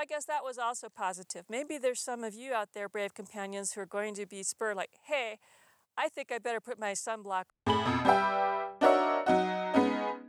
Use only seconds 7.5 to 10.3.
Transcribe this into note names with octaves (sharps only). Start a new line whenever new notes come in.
A2 G#4 B5 F#7
F2 B2
G3 G4 B4 E5 G5
D4 D#4 F#4 A#4 C#5 E5
F#3 D#4 F#4
G#3 B3 C#4 D#4